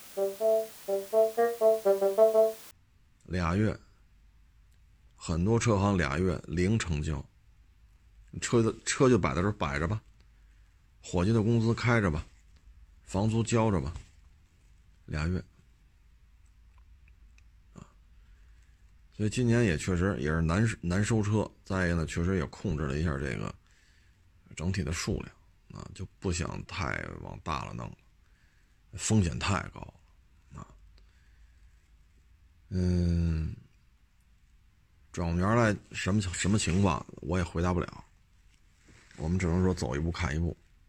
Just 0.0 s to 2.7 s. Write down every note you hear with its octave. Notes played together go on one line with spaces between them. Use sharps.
G3
A3
G3
A3
A#3
A3
G3
G3
A3
A3